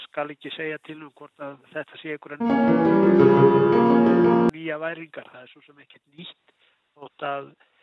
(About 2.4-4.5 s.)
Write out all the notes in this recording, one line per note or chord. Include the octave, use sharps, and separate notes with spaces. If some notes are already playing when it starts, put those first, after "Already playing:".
Already playing: A#3
C#4
E3
G3
F3
C#3
C#3
F3
A#3
C#4
F3
A#3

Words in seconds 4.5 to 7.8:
nýja væringar, það er svo sem ekkert nýtt þótt að